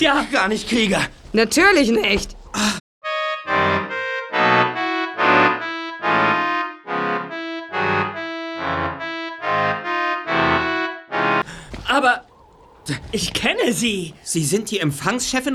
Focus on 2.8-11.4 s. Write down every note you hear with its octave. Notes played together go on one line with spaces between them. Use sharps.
C#5 D#5
F#2 D#3 G3 C4 D#4 C5 D5
A#4 C5
B2 F#3 A#3 D#4 A4 B4
E4 F#4
A2 F#3 B3 D4 D#4 F4
E4
A2 E3 G#3 C#4 D#4 F4
C#3 F3 G#3 B3
E4
G2 D#3 F#3 F#4 G#4
E4
F2 C#3 E3
E4
G#2 D#3 G#3 C4 D#4 F4
D#4 F4
E2 C3 E3 A3 E4 F#4
C3 E3 G#3 C#4 D#4 F4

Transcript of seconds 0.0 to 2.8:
ja... Gar nicht Krieger. Natürlich nicht.